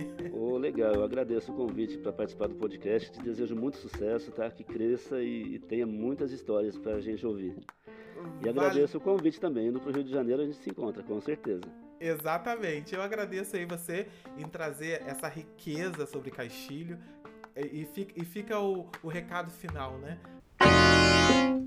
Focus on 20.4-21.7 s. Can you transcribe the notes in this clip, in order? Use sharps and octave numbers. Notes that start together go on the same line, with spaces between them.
F1 C#4 D#4 F4 F#4 D5 C6
C4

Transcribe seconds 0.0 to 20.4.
Ô, legal, eu agradeço o convite para participar do podcast, te desejo muito sucesso, tá? Que cresça e, e tenha muitas histórias para a gente ouvir. E Vale- agradeço o convite também, indo para o Rio de Janeiro a gente se encontra, com certeza. Exatamente. Eu agradeço aí você em trazer essa riqueza sobre Castilho e, e fica, e fica o, o recado final, né?